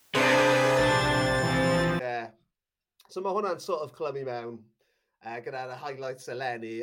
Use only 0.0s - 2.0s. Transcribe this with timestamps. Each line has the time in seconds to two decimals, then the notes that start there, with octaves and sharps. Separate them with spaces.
0.15 C3 D4 G#4 B4 C5 D5
0.77 A#1 D4 A6
1.43 E3 F3 C4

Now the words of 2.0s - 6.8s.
Yeah. So mae hwnna'n sort of clymu mewn uh, gyda'r highlights eleni.